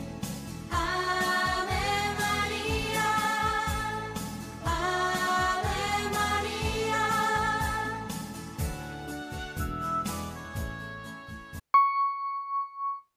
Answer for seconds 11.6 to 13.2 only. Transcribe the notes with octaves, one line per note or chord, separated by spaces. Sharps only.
C#6